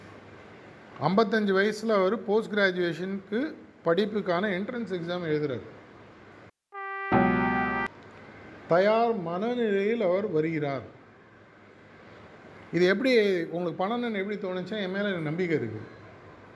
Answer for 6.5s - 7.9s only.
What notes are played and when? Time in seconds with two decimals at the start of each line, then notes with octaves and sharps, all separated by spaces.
6.75 G4
7.12 C#2 B2 F#3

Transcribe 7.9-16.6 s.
தயார் மனநிலையில் அவர் வருகிறார். இது எப்படி உங்களுக்கு பணம்னு எப்படி தோணுச்சா? என் மேலே எனக்கு நம்பிக்கை இருக்குது